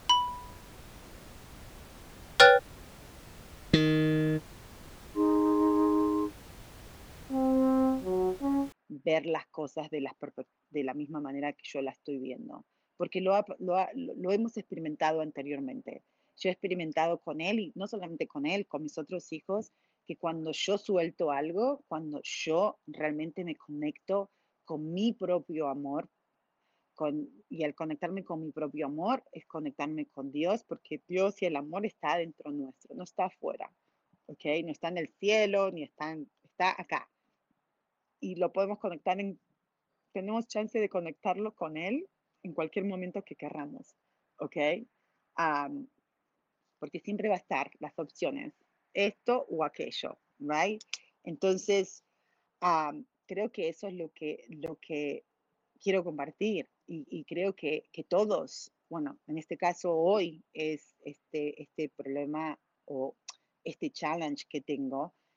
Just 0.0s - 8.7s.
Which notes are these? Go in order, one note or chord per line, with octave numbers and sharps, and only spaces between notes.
B5
B4 C#5 G5 F6 F#6 A6
D#3
D#4 G#4 C6
C4
F#3
C#4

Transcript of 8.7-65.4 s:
ver las cosas de las de la misma manera que yo la estoy viendo, porque lo, lo, hemos experimentado anteriormente. Yo he experimentado con él y no solamente con él, con mis otros hijos, que cuando yo suelto algo, cuando yo realmente me conecto con mi propio amor, con, y al conectarme con mi propio amor es conectarme con Dios, porque Dios y el amor está dentro nuestro, no está afuera, ¿ok? No está en el cielo, ni está, está acá. Y lo podemos conectar en tenemos chance de conectarlo con Él en cualquier momento que querramos, ¿ok? Porque siempre va a estar las opciones, esto o aquello, ¿right? Entonces, creo que eso es lo que, lo que quiero compartir y, creo que, que, todos, bueno, en este caso hoy es este, este problema o este challenge que tengo,